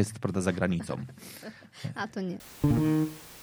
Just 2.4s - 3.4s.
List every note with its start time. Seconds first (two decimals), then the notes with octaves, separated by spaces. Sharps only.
2.64 D3
2.70 A#2
2.77 D#3